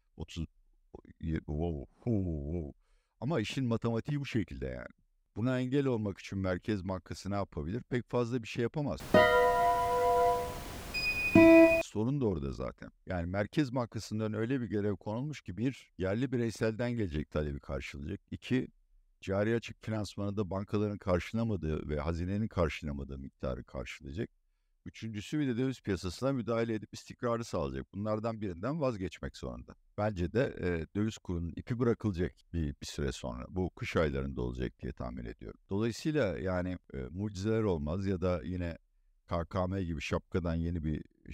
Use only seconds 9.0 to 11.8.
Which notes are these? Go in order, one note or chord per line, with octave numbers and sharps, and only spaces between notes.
B4 D#5 F5 B5
D#7
E4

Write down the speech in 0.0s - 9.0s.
30 wow, wow. Ama işin matematiği bu şekilde yani. Buna engel olmak için Merkez Bankası ne yapabilir? Pek fazla bir şey yapamaz.